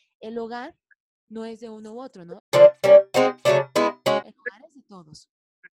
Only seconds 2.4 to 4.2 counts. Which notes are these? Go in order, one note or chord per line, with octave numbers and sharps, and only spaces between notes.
D3 F3 A#3 D4
G3 A#3 C#4
G#3 C4 D#4 F#4
C#3 F#3 A3 D4
G#3 B3 E4
G#3 C#4 F#4